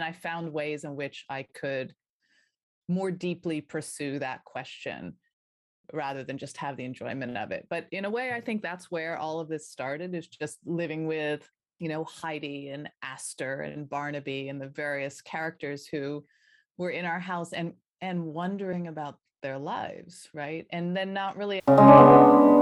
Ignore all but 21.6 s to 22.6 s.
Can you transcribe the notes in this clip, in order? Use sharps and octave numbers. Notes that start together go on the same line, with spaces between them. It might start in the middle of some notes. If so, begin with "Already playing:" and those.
C#3
G#3
D4
B3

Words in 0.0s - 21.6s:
I found ways in which I could more deeply pursue that question rather than just have the enjoyment of it. But in a way, I think that's where all of this started is just living with, you know, Heidi and Astor and Barnaby and the various characters who were in our house and and wondering about their lives, right? And then not really